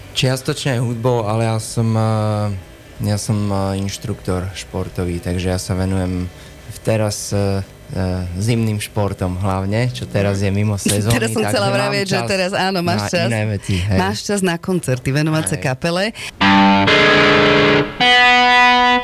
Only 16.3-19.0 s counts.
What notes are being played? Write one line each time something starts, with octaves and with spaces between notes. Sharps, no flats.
G2
D3 G#3
B3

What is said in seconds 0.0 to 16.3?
čiastočne aj hudbou, ale ja som, eh, ja som eh, inštruktor športový, takže ja sa venujem v teraz eh, zimným športom hlavne, čo teraz je mimo sezóny. teraz som chcela vraviť, že teraz áno, máš čas. veci, hej. Máš čas na koncerty, venovať sa kapele.